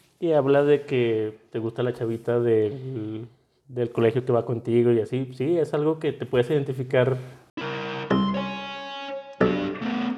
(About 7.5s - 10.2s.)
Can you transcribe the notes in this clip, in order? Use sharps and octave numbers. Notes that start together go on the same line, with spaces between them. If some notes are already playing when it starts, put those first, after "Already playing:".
E4 A#4
C2 C6
C#5 G#5
B1 D4 G4
A3 B3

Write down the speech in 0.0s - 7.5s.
Y habla de que te gusta la chavita del, del colegio que va contigo y así. Sí, es algo que te puedes identificar